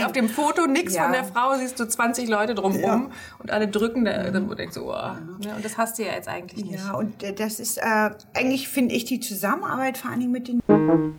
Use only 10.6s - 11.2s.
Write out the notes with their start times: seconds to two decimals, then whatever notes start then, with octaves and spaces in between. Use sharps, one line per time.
10.69 D#3 G#3
10.88 E3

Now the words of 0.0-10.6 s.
auf dem Foto nichts ja. von der Frau, siehst du 20 Leute drumherum ja. und alle drücken, da, dann denkst du, oh, ne? und das hast du ja jetzt eigentlich nicht. Ja, und äh, das ist, äh, eigentlich finde ich die Zusammenarbeit vor allem mit den